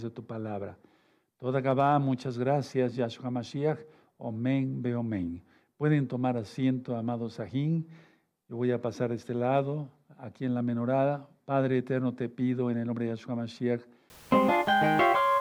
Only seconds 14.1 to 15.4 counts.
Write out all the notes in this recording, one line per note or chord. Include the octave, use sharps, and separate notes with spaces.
G3 G#3 C4
D4 F4 G#4
G#3 G5
D#3 G#3 G5
F4 G4 C#5 E5 F5
C#5 C6 D6 F6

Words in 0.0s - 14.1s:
de tu palabra. Toda Gabá, muchas gracias, Yahshua Mashiach. Omen, be omen. Pueden tomar asiento, amados Sajín. Yo voy a pasar este lado, aquí en la menorada. Padre eterno, te pido en el nombre de Yahshua Mashiach,